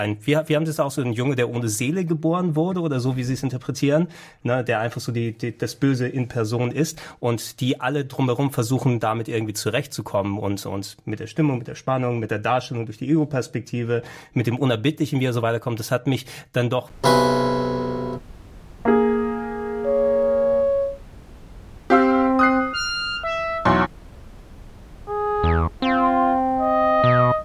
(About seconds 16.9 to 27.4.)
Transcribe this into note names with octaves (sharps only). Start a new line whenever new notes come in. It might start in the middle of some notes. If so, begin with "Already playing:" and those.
B1 C3 B4 G#5 C#6
A#3 G#4
C#5
C4 G4 F5 E6
D#6 F#6 C7
F6
E5
B1 E2 F#3 C6
G#4
E2
C4 F4
D#5
B2